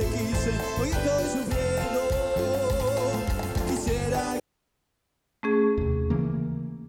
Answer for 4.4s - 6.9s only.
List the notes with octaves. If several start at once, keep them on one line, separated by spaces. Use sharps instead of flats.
A3 C#4 G#4
D#2 C3
C#3 E3 A#3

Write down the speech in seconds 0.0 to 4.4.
quise, hoy estoy sufriendo. Quisiera